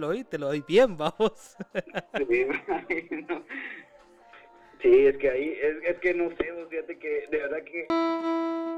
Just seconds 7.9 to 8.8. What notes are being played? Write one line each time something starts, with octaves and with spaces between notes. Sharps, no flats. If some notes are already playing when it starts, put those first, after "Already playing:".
Already playing: E4
E4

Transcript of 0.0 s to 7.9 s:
lo doy, te lo doy bien, vamos. Sí, es que ahí, es, es que no sé, vos, fíjate que de verdad que